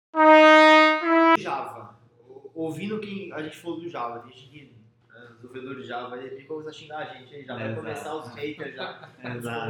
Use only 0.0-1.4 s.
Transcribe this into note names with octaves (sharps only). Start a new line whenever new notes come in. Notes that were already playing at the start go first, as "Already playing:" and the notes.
D#4
E4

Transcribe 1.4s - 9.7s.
Java, ouvindo que a gente falou do Java, tem gente que, né, os desenvolvedores de Java, ele fica começar a xingar a gente, aí já vai Exato. começar os haters já, os Exato.